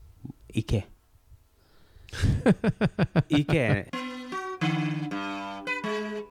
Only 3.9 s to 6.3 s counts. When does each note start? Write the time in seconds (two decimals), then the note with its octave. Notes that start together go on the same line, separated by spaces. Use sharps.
3.93 B3
4.32 F#4
4.61 D3
5.11 G2
5.67 B4
5.84 G#3